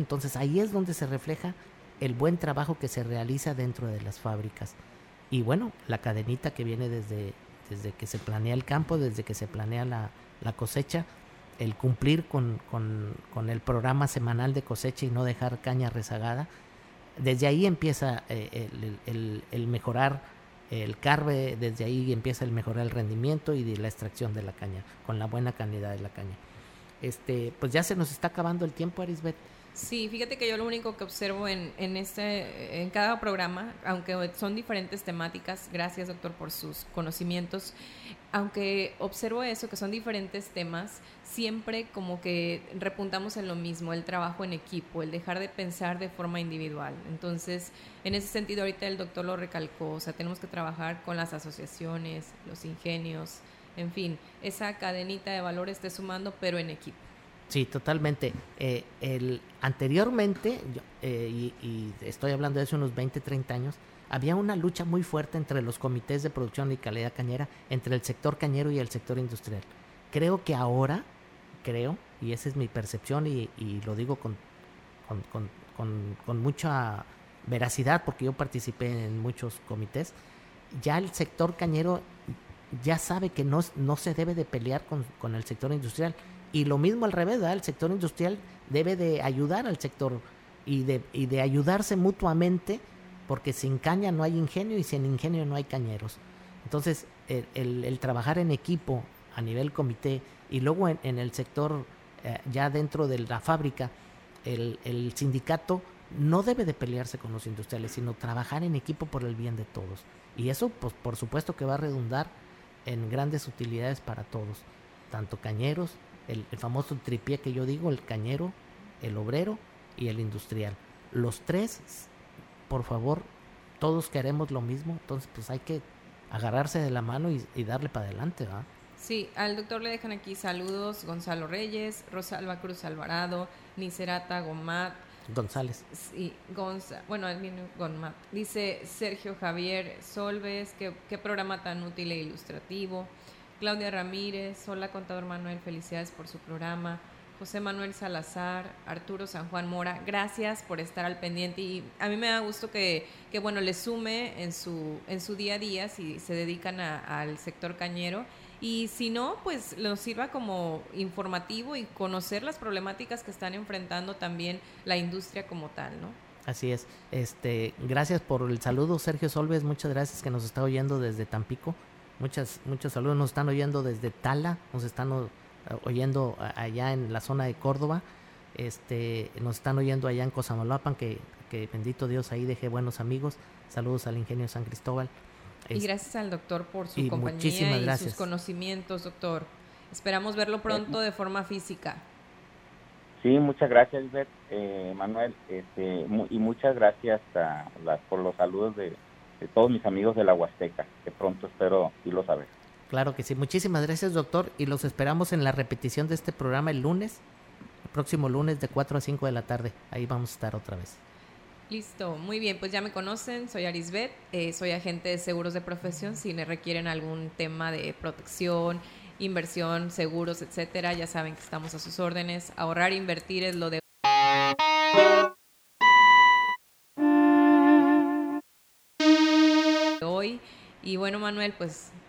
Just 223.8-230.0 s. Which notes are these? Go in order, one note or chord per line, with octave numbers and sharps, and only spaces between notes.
C#4 G#4
D#4
G3 F#4
B5
D4 F4
D#4